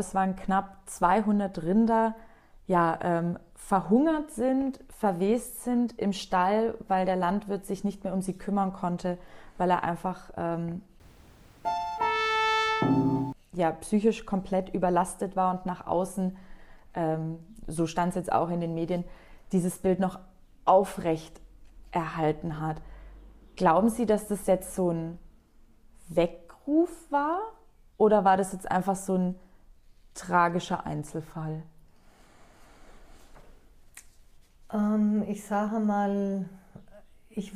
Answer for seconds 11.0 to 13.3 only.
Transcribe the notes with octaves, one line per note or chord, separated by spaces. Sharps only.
F5 A5
A4 A5 A#5
A1 C3